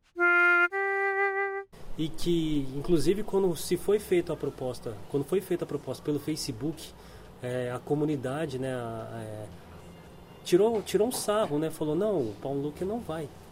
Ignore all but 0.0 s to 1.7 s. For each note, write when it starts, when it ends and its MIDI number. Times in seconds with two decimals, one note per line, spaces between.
0.17 0.65 65
0.72 1.58 67